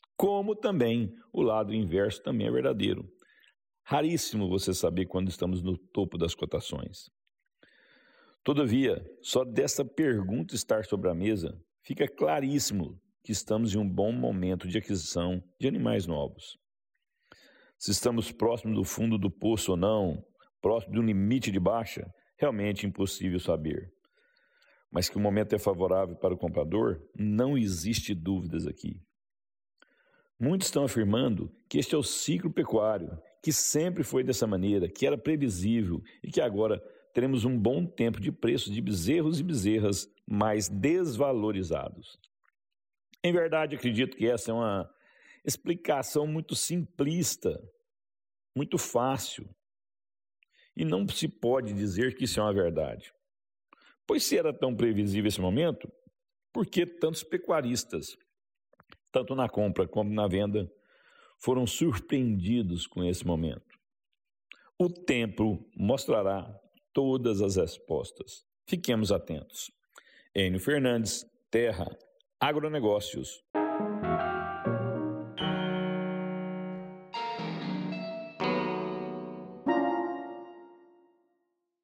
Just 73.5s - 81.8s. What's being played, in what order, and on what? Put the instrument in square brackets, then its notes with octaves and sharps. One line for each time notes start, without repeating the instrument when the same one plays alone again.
[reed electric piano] D#4 G#4 E5
G#3
E2 F#4 E5 F5 C#6
G5 D6 F6
A#2 G3 C#5
D#4
[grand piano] D#3 F#3 F#7 G7
[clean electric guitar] A4 A#4 F5 A#5
E3 G3 G#3 C4 D#4 A#4
D#3 F#3 A#3 D4
E5
[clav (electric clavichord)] D#2 F#3 A3 B3
[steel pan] C#4 D4 E4 F4 A#5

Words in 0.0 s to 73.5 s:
Como também o lado inverso também é verdadeiro. Raríssimo você saber quando estamos no topo das cotações. Todavia, só dessa pergunta estar sobre a mesa, fica claríssimo que estamos em um bom momento de aquisição de animais novos. Se estamos próximos do fundo do poço ou não, próximo de um limite de baixa, realmente impossível saber mas que o momento é favorável para o comprador, não existe dúvidas aqui. Muitos estão afirmando que este é o ciclo pecuário, que sempre foi dessa maneira, que era previsível e que agora teremos um bom tempo de preços de bezerros e bezerras mais desvalorizados. Em verdade, acredito que essa é uma explicação muito simplista, muito fácil. E não se pode dizer que isso é uma verdade. Pois se era tão previsível esse momento, por que tantos pecuaristas, tanto na compra como na venda, foram surpreendidos com esse momento? O tempo mostrará todas as respostas. Fiquemos atentos. Enio Fernandes, Terra, Agronegócios.